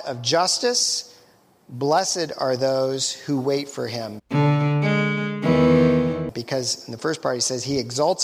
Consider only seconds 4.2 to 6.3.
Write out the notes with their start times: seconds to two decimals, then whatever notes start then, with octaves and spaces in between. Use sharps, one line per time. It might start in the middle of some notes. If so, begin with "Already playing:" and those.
4.31 D3
4.82 G#3
5.43 E2 D#3 E3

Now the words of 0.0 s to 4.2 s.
of justice. Blessed are those who wait for him,